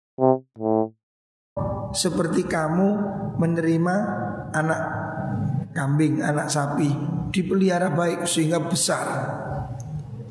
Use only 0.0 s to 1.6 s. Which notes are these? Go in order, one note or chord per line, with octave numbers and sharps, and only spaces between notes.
C3
A2